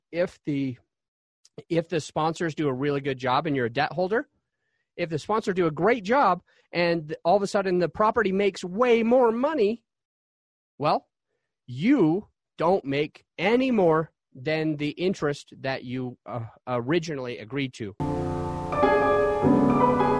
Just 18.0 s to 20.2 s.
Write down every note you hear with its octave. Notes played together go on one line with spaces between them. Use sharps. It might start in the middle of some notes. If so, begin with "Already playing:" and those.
Already playing: F2 D3 F3
D5 D6
G#4 G#5
D5 D6
F#2 D3 G#3 B3
D6
B4 B5
G#4 G#5